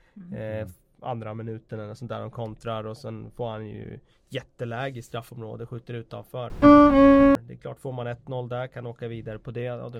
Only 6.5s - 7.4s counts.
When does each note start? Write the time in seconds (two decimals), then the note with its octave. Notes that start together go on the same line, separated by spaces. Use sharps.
6.62 D4
6.93 C#4